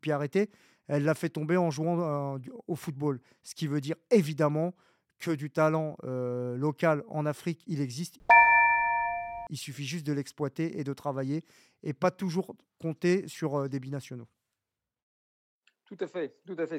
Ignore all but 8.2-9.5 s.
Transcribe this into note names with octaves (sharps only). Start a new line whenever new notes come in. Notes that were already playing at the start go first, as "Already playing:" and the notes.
F5 A#5 A6 D7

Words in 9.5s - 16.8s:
Il suffit juste de l'exploiter et de travailler et pas toujours compter sur euh, des binationaux. Tout à fait, tout à fait.